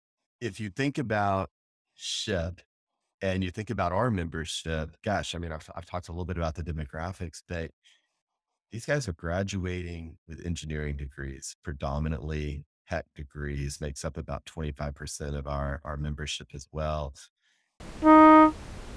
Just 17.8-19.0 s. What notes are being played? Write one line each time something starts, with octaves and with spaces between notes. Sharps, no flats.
D#4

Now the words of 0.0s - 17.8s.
if you think about SHPE and you think about our membership, gosh, I mean, I've, I've talked a little bit about the demographics, but these guys are graduating with engineering degrees, predominantly tech degrees, makes up about 25% of our, our membership as well.